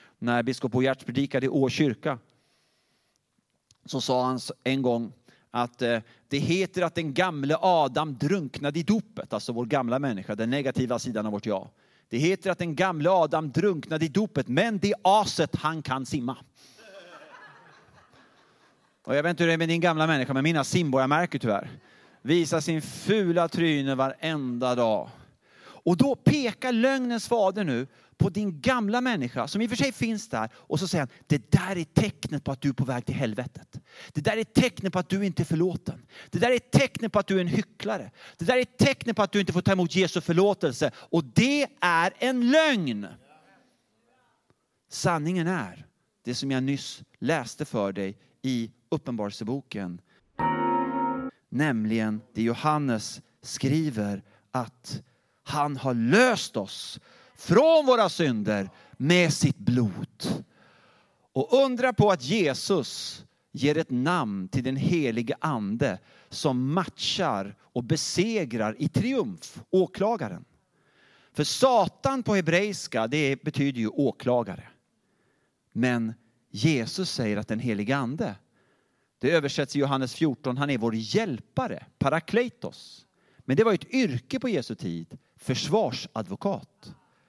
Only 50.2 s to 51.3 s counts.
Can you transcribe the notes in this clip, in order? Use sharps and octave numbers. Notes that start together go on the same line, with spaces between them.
D#2 C4 C#4 F4 A#4 F#5 A#5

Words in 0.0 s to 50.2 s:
när biskop Bo Giertz predikade i Å kyrka så sa han en gång att eh, det heter att den gamle Adam drunknade i dopet, alltså vår gamla människa, den negativa sidan av vårt jag. Det heter att den gamle Adam drunknade i dopet, men det aset han kan simma. Och jag vet inte hur det är med din gamla människa, men mina simborgarmärken tyvärr visar sin fula tryne varenda dag. Och då pekar lögnens fader nu på din gamla människa som i och för sig finns där och så säger han, det där är tecknet på att du är på väg till helvetet. Det där är tecknet på att du inte är förlåten. Det där är tecknet på att du är en hycklare. Det där är tecknet på att du inte får ta emot Jesu förlåtelse. Och det är en lögn. Sanningen är det som jag nyss läste för dig i Uppenbarelseboken,